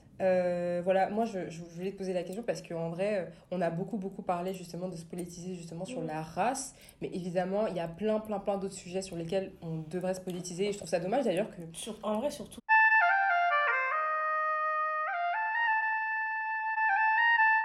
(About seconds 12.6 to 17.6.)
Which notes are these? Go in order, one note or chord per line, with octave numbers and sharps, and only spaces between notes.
A5
A5
F5
G5
F5
D5
A#4
C5
D#5
G5
F5
A5
A#5
A5
A5
A5
G5
A5
A#5
A5